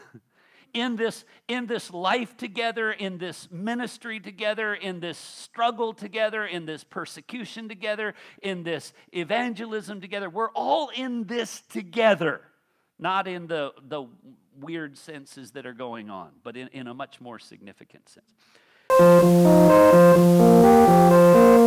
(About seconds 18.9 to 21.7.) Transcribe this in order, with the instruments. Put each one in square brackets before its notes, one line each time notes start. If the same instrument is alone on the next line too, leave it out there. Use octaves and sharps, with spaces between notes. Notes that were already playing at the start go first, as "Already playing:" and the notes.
Already playing: [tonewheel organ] C5
F3
F3
D#4
C5
F3
F3
A#3
G4
F3
C5
A#3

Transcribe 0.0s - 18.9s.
in this in this life together in this ministry together in this struggle together in this persecution together in this evangelism together we're all in this together. Not in the the weird senses that are going on but in, in a much more significant sense.